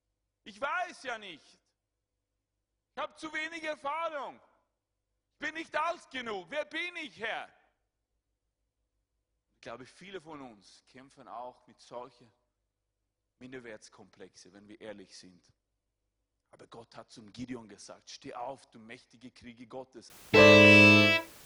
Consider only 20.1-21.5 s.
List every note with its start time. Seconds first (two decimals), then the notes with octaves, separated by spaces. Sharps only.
20.34 G#2 E4 A4 C5 D5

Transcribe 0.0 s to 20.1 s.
Ich weiß ja nicht. Ich habe zu wenig Erfahrung. Ich bin nicht alt genug. Wer bin ich, Herr? Ich glaube, viele von uns kämpfen auch mit solchen Minderwertskomplexe, wenn wir ehrlich sind. Aber Gott hat zum Gideon gesagt, steh auf, du mächtige Kriege Gottes.